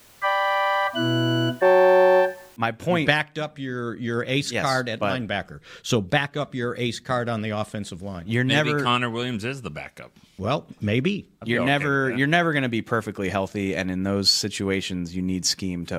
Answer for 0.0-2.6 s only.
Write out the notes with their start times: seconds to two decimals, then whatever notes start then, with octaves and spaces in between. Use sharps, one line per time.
0.23 D5 G5 B5
0.95 B2 E4 F#6
1.62 F#3 G5 A5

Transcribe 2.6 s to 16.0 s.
My point- You backed up your, your ace Yes, card at but- linebacker. So back up your ace card on the offensive line. you're Maybe never Connor Williams is the backup. well, maybe. you're never with that. you're never going to be perfectly healthy and in those situations you need scheme to